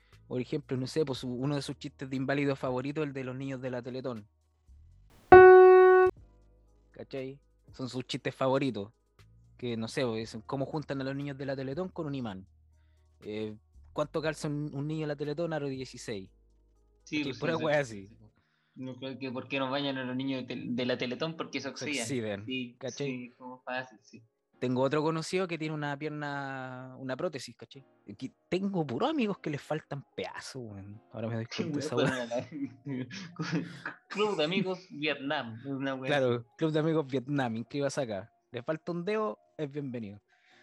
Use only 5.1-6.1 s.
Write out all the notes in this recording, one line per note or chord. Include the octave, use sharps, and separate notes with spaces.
F#4